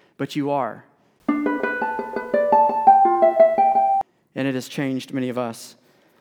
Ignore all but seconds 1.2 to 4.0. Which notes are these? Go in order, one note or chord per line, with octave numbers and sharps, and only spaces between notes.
D4
B4
B4
A5
B4
B4
D5
A5
A5
G5
F4
E5
E5
G5
G5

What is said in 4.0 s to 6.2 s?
And it has changed many of us.